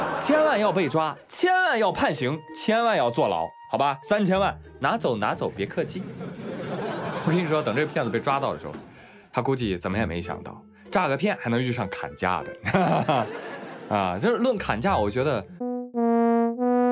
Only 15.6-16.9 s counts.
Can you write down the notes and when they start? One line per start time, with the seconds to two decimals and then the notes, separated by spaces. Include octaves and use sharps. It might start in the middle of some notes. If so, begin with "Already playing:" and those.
Already playing: B3
15.96 A#3
16.57 B3